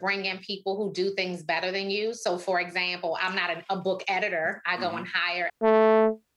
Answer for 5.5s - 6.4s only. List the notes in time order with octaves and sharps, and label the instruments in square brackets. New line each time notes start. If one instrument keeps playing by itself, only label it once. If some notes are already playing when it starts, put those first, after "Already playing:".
[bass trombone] A3